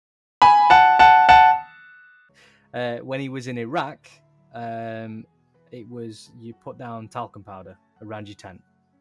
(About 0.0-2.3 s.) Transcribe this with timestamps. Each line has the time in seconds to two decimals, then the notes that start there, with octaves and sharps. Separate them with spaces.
0.42 G#5 B5
0.70 F#5 A5
0.99 F#5 A5
1.29 F#5 A5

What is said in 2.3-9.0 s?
uh, when he was in Iraq, um, it was you put down talcum powder around your tent